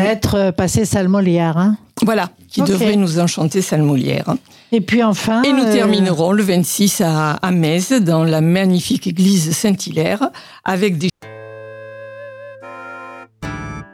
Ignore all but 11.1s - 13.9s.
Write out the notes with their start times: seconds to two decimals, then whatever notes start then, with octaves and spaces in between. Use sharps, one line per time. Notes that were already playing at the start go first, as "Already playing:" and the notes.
11.22 A2 C5 C#5
12.62 C4 F4 A#4
13.43 A1 D2 G#2 G3 D4 E4 A4 D6